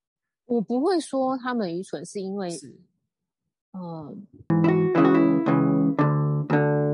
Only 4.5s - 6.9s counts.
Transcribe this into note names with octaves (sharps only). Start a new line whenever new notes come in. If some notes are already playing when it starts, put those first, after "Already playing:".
Already playing: G#2 E3
E4
F#4
C#2 C#3 E3 E4
F#4
E4
C#2 C#3 E3
D2 D3
D2 D3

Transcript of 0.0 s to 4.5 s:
我不会说他们愚蠢，是因为，嗯，